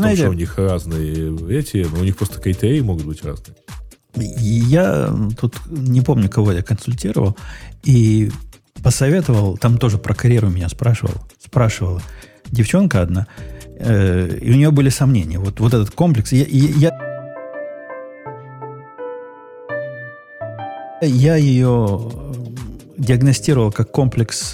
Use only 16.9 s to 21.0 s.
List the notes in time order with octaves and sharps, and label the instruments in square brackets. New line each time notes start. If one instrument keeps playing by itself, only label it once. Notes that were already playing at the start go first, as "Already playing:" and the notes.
Already playing: [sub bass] C3 [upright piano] E5
[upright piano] D5
D5
C5
D5
C5
[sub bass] C3 [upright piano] A4
[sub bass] B2
C3
[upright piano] A4
B4
[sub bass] B2 [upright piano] D5
[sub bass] C3
B2
[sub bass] A2 [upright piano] E5
[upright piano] G5
G5